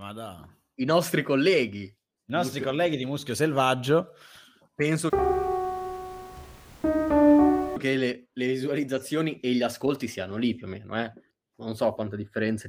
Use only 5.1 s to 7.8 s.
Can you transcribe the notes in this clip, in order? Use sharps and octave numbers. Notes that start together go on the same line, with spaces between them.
G4
F#4
D#4
D4
F#4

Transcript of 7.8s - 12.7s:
che le, le visualizzazioni e gli ascolti siano lì più o meno, eh. Non so quanta differenza